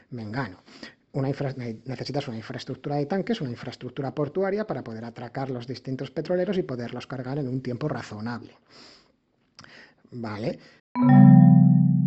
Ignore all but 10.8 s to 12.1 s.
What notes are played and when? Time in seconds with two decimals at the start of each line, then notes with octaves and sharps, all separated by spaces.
10.96 B3
11.02 C#3
11.09 G3
11.16 F3